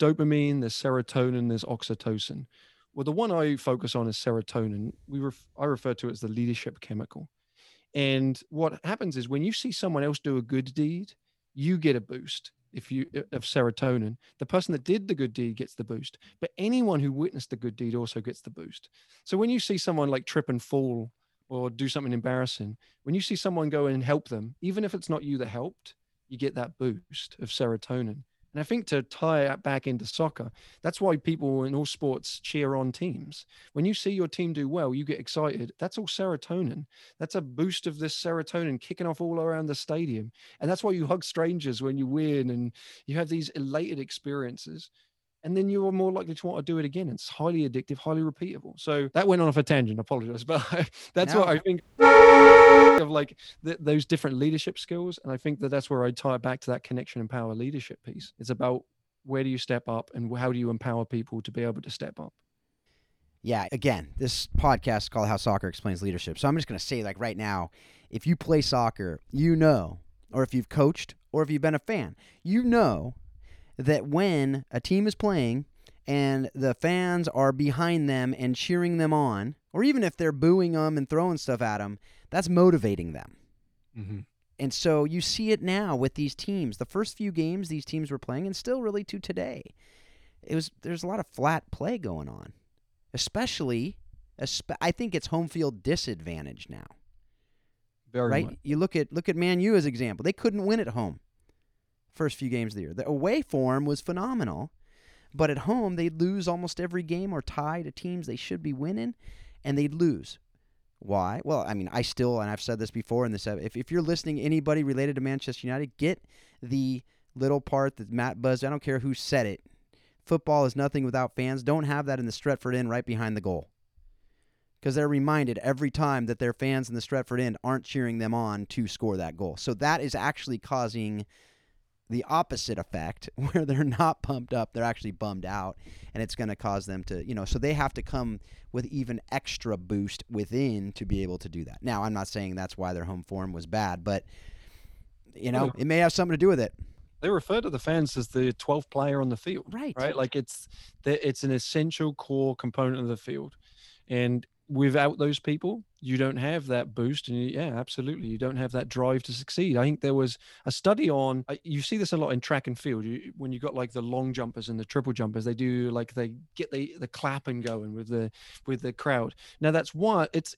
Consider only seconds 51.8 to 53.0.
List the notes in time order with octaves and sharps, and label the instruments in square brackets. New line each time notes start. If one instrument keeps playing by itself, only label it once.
[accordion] C#4 A4 A#4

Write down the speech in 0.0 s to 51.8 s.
dopamine, there's serotonin, there's oxytocin. Well, the one I focus on is serotonin. We ref- I refer to it as the leadership chemical. And what happens is when you see someone else do a good deed, you get a boost if you uh, of serotonin. The person that did the good deed gets the boost but anyone who witnessed the good deed also gets the boost. So when you see someone like trip and fall or do something embarrassing when you see someone go and help them even if it's not you that helped you get that boost of serotonin and I think to tie it back into soccer, that's why people in all sports cheer on teams. When you see your team do well, you get excited. That's all serotonin. That's a boost of this serotonin kicking off all around the stadium. And that's why you hug strangers when you win and you have these elated experiences. And then you are more likely to want to do it again. It's highly addictive, highly repeatable. So that went on off a tangent. Apologize, but that's no. what I think